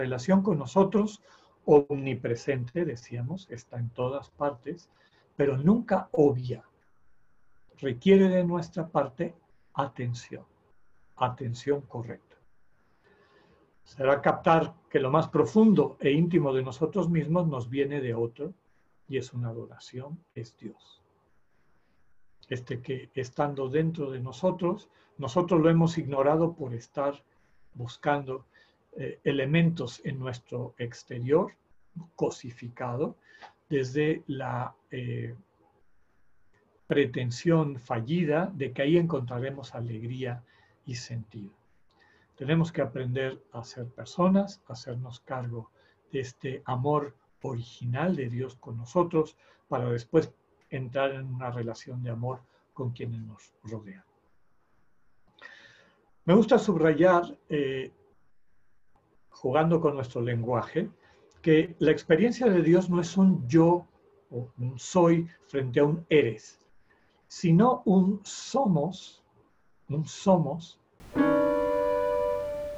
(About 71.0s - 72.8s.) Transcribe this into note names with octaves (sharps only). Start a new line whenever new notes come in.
D#3 C#4 D4 B4 D5